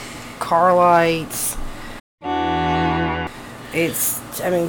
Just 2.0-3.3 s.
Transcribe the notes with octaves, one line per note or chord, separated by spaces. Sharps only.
E2 E3 D4 F#4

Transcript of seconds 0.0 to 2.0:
car lights.